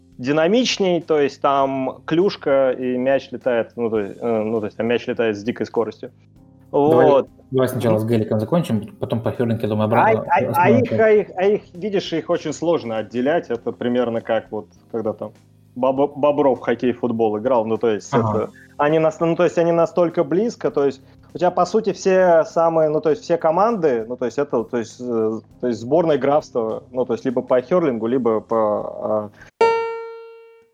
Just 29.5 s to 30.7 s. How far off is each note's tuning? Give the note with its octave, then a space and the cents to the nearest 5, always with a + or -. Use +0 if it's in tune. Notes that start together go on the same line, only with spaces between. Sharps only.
A#4 -35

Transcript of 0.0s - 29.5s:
динамичней, то есть там клюшка и мяч летает, ну то есть, э, ну, то есть там мяч летает с дикой скоростью. Давай, вот. давай сначала с Геликом закончим, потом по Ферлинке, думаю, обратно. А, а, а, их, а, их, а их, видишь, их очень сложно отделять. Это примерно как вот, когда там Боб, Бобров в хоккей, футбол играл. Ну, то есть, ага. это, они, ну, то есть они настолько близко, то есть у тебя, по сути, все самые, ну, то есть все команды, ну, то есть это, то есть, э, то есть сборная графства, ну, то есть либо по херлингу, либо по